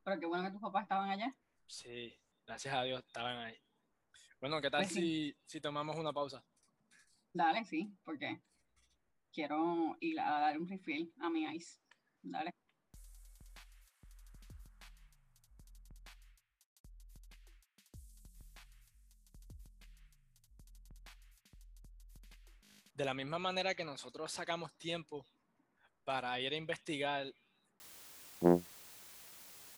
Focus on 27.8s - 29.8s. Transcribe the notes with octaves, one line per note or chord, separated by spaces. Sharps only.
F2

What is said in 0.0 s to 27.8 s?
Pero qué bueno que tus papás estaban allá. Sí, gracias a Dios estaban ahí. Bueno, ¿qué tal Pues sí. si, si tomamos una pausa? Dale, sí, porque quiero ir a dar un refill a mi ice. Dale. De la misma manera que nosotros sacamos tiempo para ir a investigar